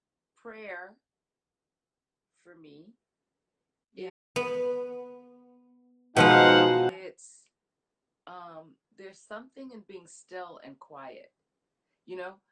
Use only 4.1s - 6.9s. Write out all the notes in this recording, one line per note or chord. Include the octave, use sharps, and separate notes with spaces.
B3
B2 F3 G#3 B3 D#4 C5 F5 F#5